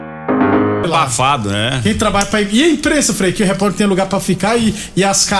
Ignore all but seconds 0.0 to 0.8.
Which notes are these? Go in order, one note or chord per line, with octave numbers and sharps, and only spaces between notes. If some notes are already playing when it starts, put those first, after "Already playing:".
Already playing: D#2 D#3
G#1 G#2
G2
G#1 G#2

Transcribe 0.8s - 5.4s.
abafado, né? Quem trabalha pra. E a imprensa, Frei, que o repórter tem lugar pra ficar e, e as.